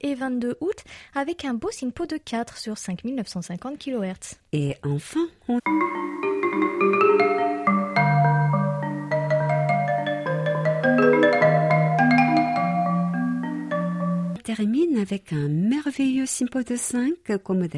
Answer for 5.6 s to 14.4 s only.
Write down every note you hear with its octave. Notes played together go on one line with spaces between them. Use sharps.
G3 D#4
F4
D4
D4 G4
F4
G3 D#4
F4
G3 G4
G4
G#4
D4
F5
D4
G3
D3 F5
D3
G3
D4
D3 D#5
D#5
D3
F5
G3 F5
D5
D4
D5
D#3 C5
D5
D#3
D#5
B3 C5
G#4
B4
D#4
D5
F5
D#3 D#5
D#3 F5
B3 G5
F5
G5
D#4
F5
F3 F5
F3
B3
D4
F3 D5
F3